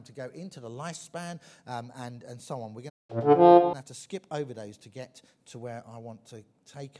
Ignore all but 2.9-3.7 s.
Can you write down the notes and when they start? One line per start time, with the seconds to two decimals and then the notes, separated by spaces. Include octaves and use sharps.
3.12 A#2
3.23 D3
3.34 F3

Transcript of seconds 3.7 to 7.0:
to have to skip over those to get to where I want to take